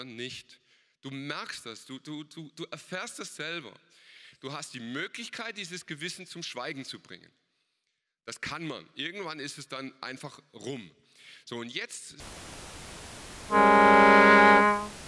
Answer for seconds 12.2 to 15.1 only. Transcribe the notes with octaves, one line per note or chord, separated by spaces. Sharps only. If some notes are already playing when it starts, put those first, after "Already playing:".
G3 G#3 C#4 A#4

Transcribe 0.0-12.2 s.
nicht. Du merkst das, du, du, du, du erfährst das selber. Du hast die Möglichkeit, dieses Gewissen zum Schweigen zu bringen. Das kann man. Irgendwann ist es dann einfach rum. So, und jetzt